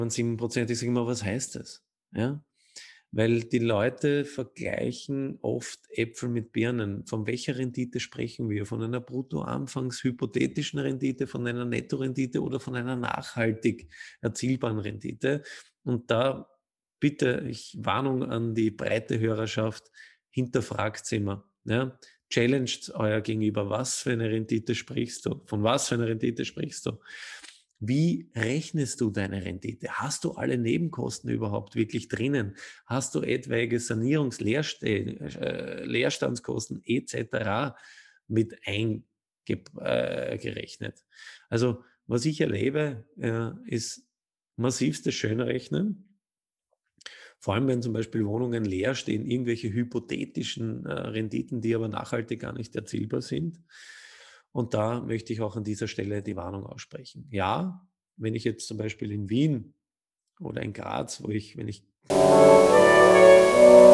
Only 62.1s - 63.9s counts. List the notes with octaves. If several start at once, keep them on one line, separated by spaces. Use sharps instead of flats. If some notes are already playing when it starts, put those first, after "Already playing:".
Already playing: F#2 D3 G3
A4 C#5
A2 F#3 B4 D5
A4 C#5
B2 F#3 B4 D5